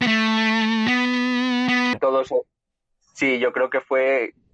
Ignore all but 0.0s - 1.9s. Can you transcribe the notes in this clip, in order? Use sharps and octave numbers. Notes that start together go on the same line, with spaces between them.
B3
A3
B3
B3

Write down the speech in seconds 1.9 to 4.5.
Todo, sí, yo creo que fue,